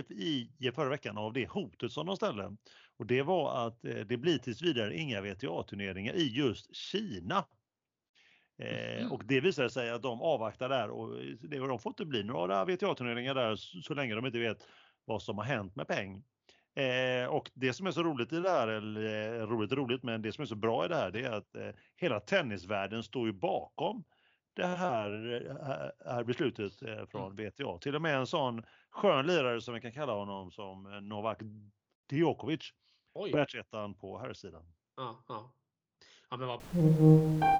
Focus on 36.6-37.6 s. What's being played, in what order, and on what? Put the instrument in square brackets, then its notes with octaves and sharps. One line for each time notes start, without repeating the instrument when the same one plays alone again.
[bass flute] F3
D#3
D#3
[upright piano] G5